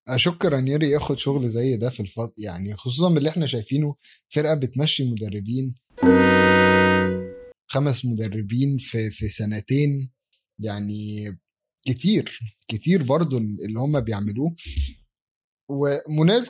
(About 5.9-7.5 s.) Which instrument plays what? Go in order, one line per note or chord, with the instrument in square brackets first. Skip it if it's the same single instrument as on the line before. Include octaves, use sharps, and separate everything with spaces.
[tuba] F#2 [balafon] C4 A#4 [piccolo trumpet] D#4 [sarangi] B4